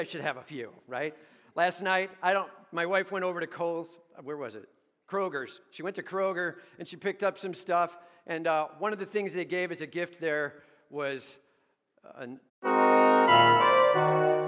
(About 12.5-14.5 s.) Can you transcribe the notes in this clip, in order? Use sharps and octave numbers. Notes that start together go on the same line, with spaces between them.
G#3 C4 D#4 F#4 A#4
A#2 D#3 E5 F5 B5
C5 D5
D#3 F#4